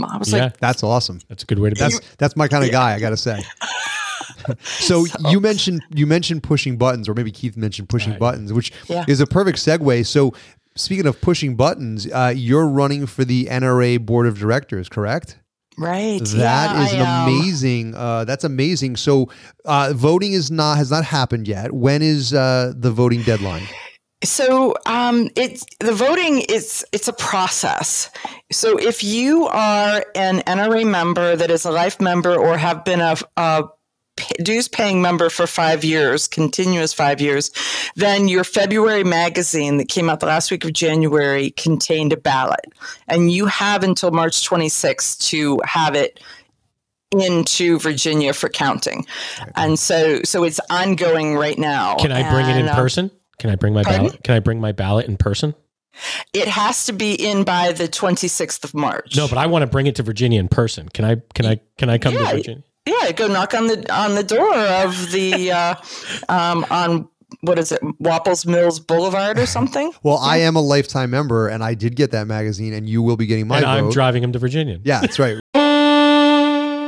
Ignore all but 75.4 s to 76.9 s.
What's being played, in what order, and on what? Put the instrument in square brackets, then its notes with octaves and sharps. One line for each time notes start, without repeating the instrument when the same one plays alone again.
[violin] D4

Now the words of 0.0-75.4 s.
I was Yeah, like, That's awesome. that's a good way to be. That's that's my kind of guy. I got to say. so, you mentioned you mentioned pushing buttons, or maybe Keith mentioned pushing Right. buttons, which Yeah. is a perfect segue. So, speaking of pushing buttons, uh, you're running for the NRA board of directors, correct? Right, That yeah, is amazing. Uh, that's amazing. So, uh, voting is not has not happened yet. When is uh, the voting deadline? So um, it's the voting is it's a process. So if you are an NRA member that is a life member or have been a, a dues paying member for five years, continuous five years, then your February magazine that came out the last week of January contained a ballot, and you have until March 26th to have it into Virginia for counting. And so so it's ongoing right now. Can I bring it in And, um, person? Can I bring my pardon? ballot? Can I bring my ballot in person? It has to be in by the 26th of March. No, but I want to bring it to Virginia in person. Can I? Can I? Can I come Yeah. to Virginia? Yeah, go knock on the on the door of the uh, um, on what is it, Waples Mills Boulevard or something. Well, I am a lifetime member, and I did get that magazine, and you will be getting my and. I'm driving him to Virginia. yeah, that's right.